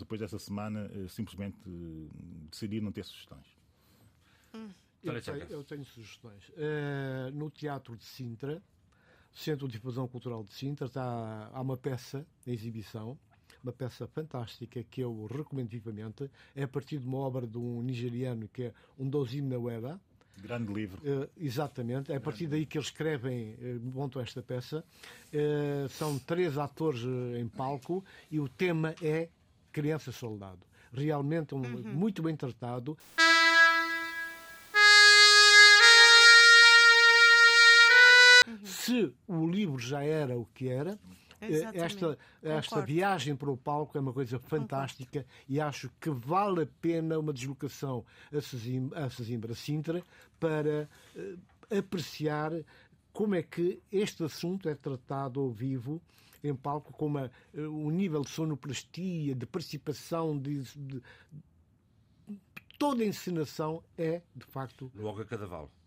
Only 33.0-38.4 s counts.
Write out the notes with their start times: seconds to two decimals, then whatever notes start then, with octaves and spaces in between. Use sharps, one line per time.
33.19 E4
34.76 G#4
35.80 A#4
37.90 B4